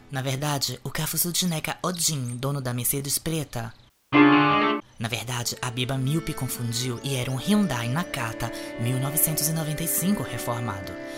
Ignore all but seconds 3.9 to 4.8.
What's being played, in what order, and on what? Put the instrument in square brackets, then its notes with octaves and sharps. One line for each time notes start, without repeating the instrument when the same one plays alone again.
[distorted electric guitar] C#3 [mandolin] D4 F4 G#4
[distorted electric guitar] D3
G#3
A3